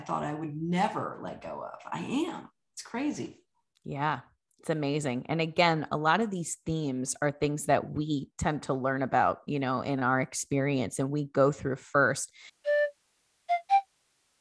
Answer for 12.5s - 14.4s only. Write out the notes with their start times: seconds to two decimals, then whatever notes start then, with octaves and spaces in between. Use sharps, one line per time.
12.65 D5
13.49 F5
13.70 G5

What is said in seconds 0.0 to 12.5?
thought i would never let go of. I am. It's crazy. Yeah it's amazing. And again, a lot of these themes are things that we tend to learn about, you know, in our experience and we go through first